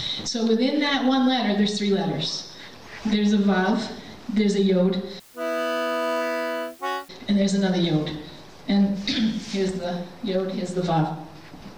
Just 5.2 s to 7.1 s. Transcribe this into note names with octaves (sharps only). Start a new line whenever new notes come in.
B3 E4
C#4 F#4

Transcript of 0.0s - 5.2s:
so within that one letter, there's three letters. There's a vav, there's a yod,